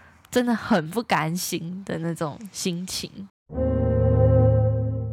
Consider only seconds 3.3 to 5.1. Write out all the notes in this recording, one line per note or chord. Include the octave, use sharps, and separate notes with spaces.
D#2 A2 C4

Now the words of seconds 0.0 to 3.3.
真的很不甘心的那种心情。